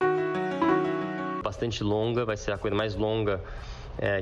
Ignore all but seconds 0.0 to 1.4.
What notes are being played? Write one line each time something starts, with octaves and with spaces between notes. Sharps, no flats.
D#3 F#4
E4
F#3
C#4
E4
D#3 F#4
E4
F#3
C#4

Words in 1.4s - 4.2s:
bastante longa, vai ser a corrida mais longa é,